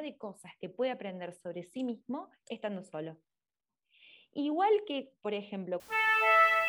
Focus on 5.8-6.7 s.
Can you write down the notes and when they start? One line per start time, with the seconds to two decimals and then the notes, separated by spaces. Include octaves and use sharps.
5.90 A4
6.22 E5